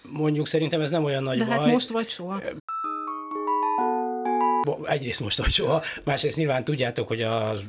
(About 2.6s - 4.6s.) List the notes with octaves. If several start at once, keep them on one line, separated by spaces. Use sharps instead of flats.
E6
D#4 G#4 D#6
C#6
D#4 G#4 C#6
B5
A5
B3 F#4 A4 F#5
B3 F#4 A4 G#5
B5